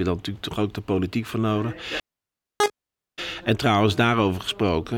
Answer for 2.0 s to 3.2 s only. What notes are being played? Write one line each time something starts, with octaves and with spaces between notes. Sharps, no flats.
G#4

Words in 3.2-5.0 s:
En trouwens, daarover gesproken,